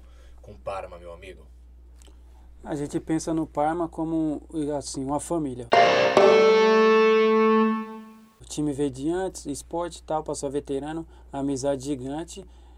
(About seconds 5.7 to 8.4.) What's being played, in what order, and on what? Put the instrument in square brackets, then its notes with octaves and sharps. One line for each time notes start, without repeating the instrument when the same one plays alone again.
[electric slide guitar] A#4 C5 D5 [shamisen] F5
[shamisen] G3 [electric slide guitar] A3 A4